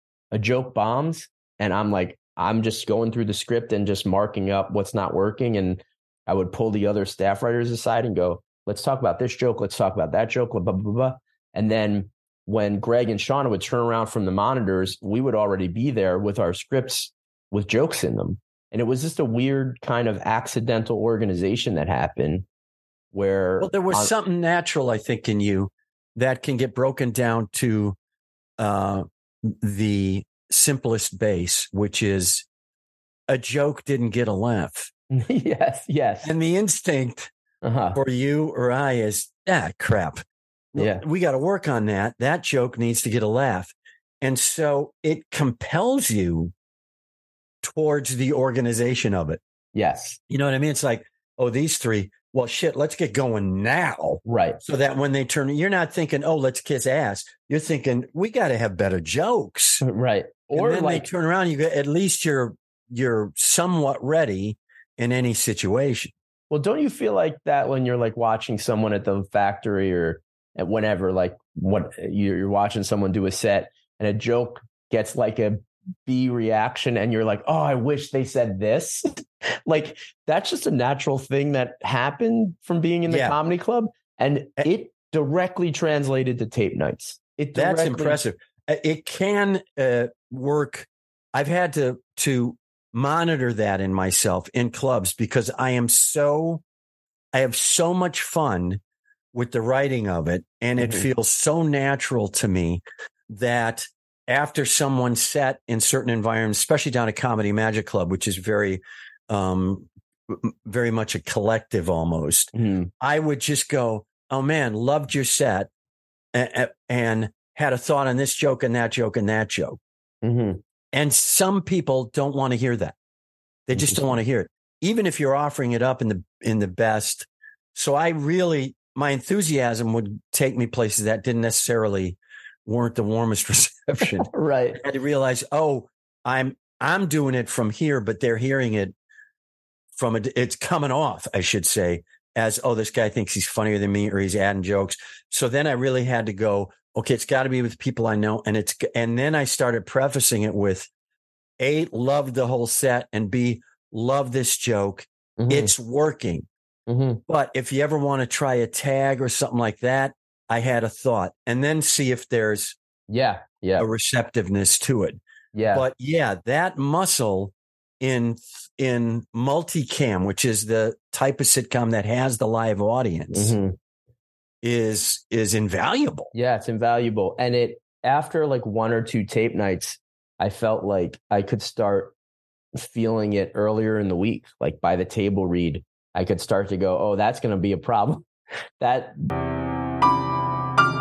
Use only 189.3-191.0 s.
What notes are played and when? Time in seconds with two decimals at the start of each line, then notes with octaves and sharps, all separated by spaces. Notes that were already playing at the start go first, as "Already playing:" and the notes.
Already playing: E2 C3
190.02 B5 D6
190.78 D6 F6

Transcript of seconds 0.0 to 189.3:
A joke bombs. And I'm like, I'm just going through the script and just marking up what's not working. And I would pull the other staff writers aside and go, let's talk about this joke. Let's talk about that joke, blah, blah, blah, blah. And then when Greg and Shana would turn around from the monitors, we would already be there with our scripts with jokes in them. And it was just a weird kind of accidental organization that happened where Well, there was on- something natural, I think, in you that can get broken down to uh, the simplest base, which is a joke didn't get a laugh. yes, yes. And the instinct Uh-huh. for you or I is, ah, crap. Yeah. We got to work on that. That joke needs to get a laugh. And so it compels you towards the organization of it. Yes. You know what I mean? It's like, oh, these three, well, shit, let's get going now. Right. So that when they turn, you're not thinking, oh, let's kiss ass. You're thinking, we got to have better jokes. Uh, right. Or Or then like they turn around, you get, at least you're, you're somewhat ready in any situation. Well, don't you feel like that when you're like watching someone at the factory or at whenever, like what you're you're watching someone do a set and a joke gets like a B reaction and you're like, oh, I wish they said this. like that's just a natural thing that happened from being in the Yeah. comedy club. And it directly translated to tape nights. It That's impressive. Uh, It can uh, work. I've had to to monitor that in myself in clubs because I am so I have so much fun with the writing of it and it Mhm. feels so natural to me that after someone set in certain environments, especially down at Comedy Magic Club, which is very um very much a collective almost. Mhm. I would just go, "Oh man, loved your set," and, and had a thought on this joke and that joke and that joke. Mhm. And some people don't want to hear that; they just don't want to hear it, even if you're offering it up in the in the best. So I really, my enthusiasm would take me places that didn't necessarily weren't the warmest reception. Right. I had to realize, oh, I'm I'm doing it from here, but they're hearing it from a. It's coming off, I should say, as oh, this guy thinks he's funnier than me, or he's adding jokes. So then I really had to go. Okay, it's got to be with people I know, and it's and then I started prefacing it with, a love the whole set, and b love this joke. Mhm. It's working. Mhm. But if you ever want to try a tag or something like that, I had a thought, and then see if there's Yeah. Yeah. a receptiveness to it. Yeah. But yeah, that muscle in in multicam, which is the type of sitcom that has the live audience, Mhm. is is invaluable. Yeah, it's invaluable. And it after like one or two tape nights, I felt like I could start feeling it earlier in the week. Like by the table read, I could start to go, oh, that's going to be a problem. that